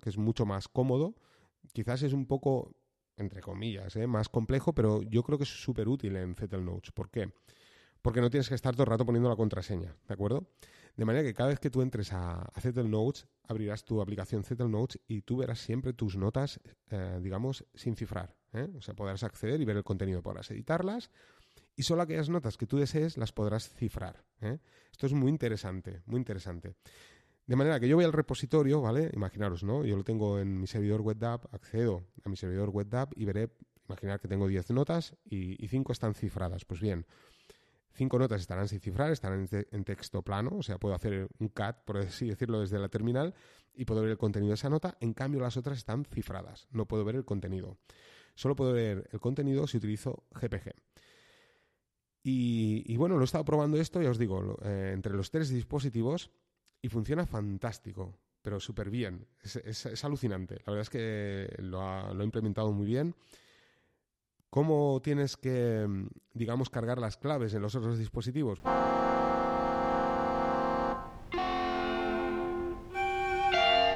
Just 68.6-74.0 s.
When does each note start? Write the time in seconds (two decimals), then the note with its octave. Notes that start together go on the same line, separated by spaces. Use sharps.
68.65 E3 F#3 A#3 C4
71.34 A3 C4 F4 F#5
72.92 F#4 G5
73.54 A#4 E5 F5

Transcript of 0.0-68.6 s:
que es mucho más cómodo. Quizás es un poco, entre comillas, ¿eh? más complejo, pero yo creo que es súper útil en Zettel Notes. ¿Por qué? Porque no tienes que estar todo el rato poniendo la contraseña, ¿de acuerdo? De manera que cada vez que tú entres a, a Notes, abrirás tu aplicación Zettel Notes y tú verás siempre tus notas, eh, digamos, sin cifrar. ¿eh? O sea, podrás acceder y ver el contenido, podrás editarlas y solo aquellas notas que tú desees las podrás cifrar. ¿eh? Esto es muy interesante, muy interesante. De manera que yo voy al repositorio, ¿vale? Imaginaros, ¿no? Yo lo tengo en mi servidor WebDAV, accedo a mi servidor WebDAV y veré, imaginar que tengo 10 notas y, y 5 están cifradas. Pues bien, Cinco notas estarán sin cifrar, estarán en, texto plano, o sea, puedo hacer un cat, por así decirlo, desde la terminal y puedo ver el contenido de esa nota. En cambio, las otras están cifradas, no puedo ver el contenido. Solo puedo ver el contenido si utilizo GPG. Y, bueno, lo he estado probando esto, ya os digo, eh, entre los tres dispositivos y funciona fantástico, pero súper bien. Es, alucinante. La verdad es que lo, lo he implementado muy bien. ¿Cómo tienes que, mm, digamos, cargar las claves en los otros dispositivos?